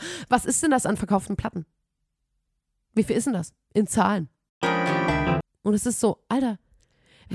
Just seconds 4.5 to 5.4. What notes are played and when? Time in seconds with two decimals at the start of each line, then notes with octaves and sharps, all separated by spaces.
4.63 F2 F3 G#3 C#4 D4 A#4 G5 B5
4.86 A2 D#3 G4
5.08 C#2 B2 D#3 D4 E5
5.27 E2 D3 E3 F3 C4